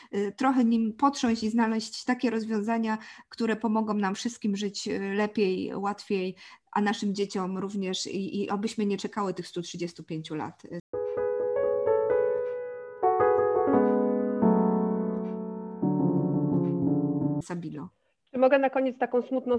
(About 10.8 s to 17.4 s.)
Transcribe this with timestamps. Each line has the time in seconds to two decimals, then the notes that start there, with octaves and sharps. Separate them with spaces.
10.93 G#4 B4
11.17 G#4 B4
11.40 G#4 B4
11.56 C#5
11.63 G#4 B4
11.86 A4 C#5
12.10 G#4 B4
13.03 F#4 A4
13.20 G#4 B4
13.38 G#4 B4
13.55 F#4 A4
13.67 C#4
13.73 G#3 B3
14.42 F#3 A3
15.82 D3 F#3
15.99 C#3 F3
16.18 D3
16.34 D3
16.51 C#3 F3
16.82 C#3
16.87 D3
17.21 D3